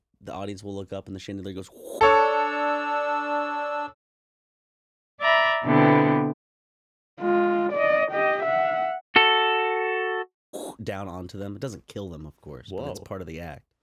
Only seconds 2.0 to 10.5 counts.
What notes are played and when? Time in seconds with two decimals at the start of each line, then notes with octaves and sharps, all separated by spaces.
2.01 D4 A4 C#5 E6
5.20 D5 E5 A#5 B5
5.64 B2 D3 B3 C4 E4 G4
7.21 G#3 F4
7.73 D5 D#5
8.11 G4 D#5
8.43 E5 F#5
9.16 F#4 A4